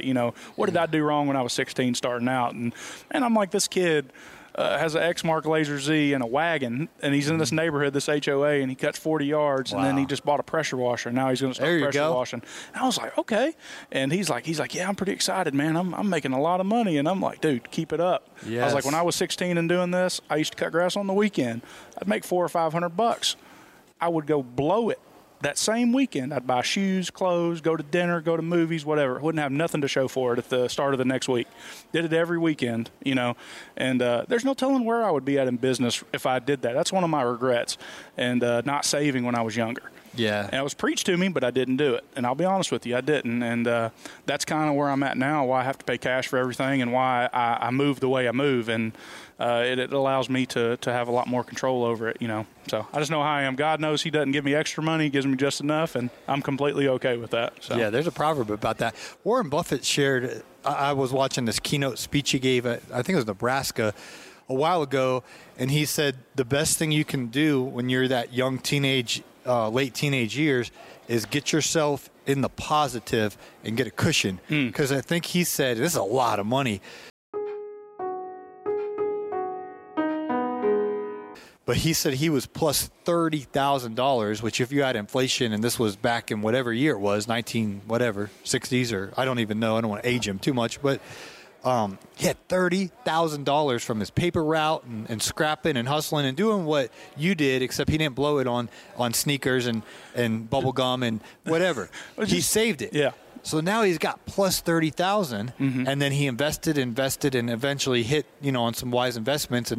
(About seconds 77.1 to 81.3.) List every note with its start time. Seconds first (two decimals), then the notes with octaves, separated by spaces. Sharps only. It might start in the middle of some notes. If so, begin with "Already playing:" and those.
77.34 G#4
77.99 F#4
78.66 G#4
78.98 G#4
79.32 F#4
79.97 D#4
80.29 B3
80.62 G#3